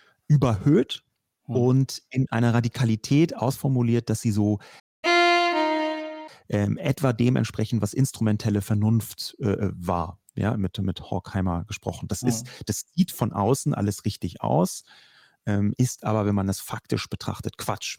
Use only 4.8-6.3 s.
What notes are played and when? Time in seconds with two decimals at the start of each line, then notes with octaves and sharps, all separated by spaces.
5.04 F4
5.54 D#4